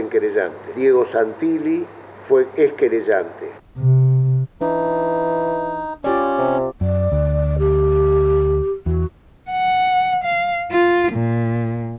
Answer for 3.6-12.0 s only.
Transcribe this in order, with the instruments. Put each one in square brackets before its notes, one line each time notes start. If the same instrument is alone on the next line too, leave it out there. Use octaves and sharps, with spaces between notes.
[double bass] C3
[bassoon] E3 [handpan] D4 [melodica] D#4
[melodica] C#4 [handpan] F4 G4 D5
[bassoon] C3
[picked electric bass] F#2 [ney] D5
[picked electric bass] D2
[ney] G4
[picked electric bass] E2 [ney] F#4
[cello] F#5
F5
F4
A#2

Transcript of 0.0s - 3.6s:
en querellante? Diego Santilli fue, es querellante.